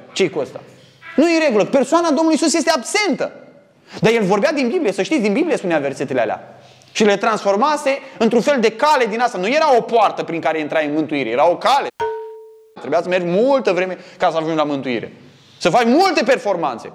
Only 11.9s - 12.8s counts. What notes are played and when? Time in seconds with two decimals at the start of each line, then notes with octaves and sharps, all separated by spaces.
12.00 A4 A#5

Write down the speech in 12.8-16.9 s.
Trebuia să mergi multă vreme ca să ajungi la mântuire. Să faci multe performanțe.